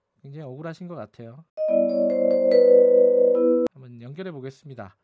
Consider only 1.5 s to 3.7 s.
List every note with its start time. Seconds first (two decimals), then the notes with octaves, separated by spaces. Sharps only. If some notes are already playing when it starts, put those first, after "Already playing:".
1.57 D#5
1.68 G3 B3 E4 D5
1.89 C#5
2.10 C5
2.31 C5
2.52 B4
3.34 B3 E4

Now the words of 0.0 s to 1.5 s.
굉장히 억울하신 것 같아요.